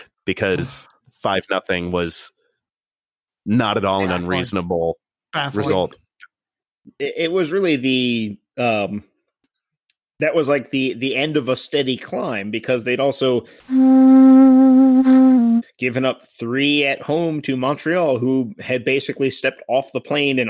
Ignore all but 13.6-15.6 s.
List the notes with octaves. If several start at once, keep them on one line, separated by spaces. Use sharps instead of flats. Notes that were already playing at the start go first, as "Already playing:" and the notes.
C4
C4
A#3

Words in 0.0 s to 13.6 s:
because five nothing was not at all an unreasonable Baffling. result. it, it was really the um that was like the the end of a steady climb because they'd also